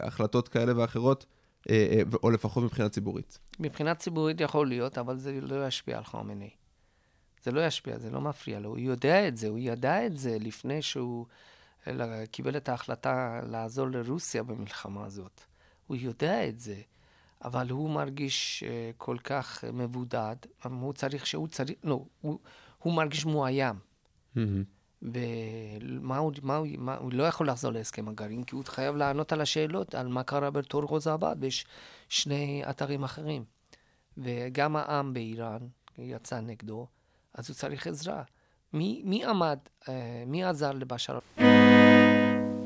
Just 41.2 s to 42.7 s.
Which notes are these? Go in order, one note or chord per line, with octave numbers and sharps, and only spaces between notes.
G#2 B3 D#4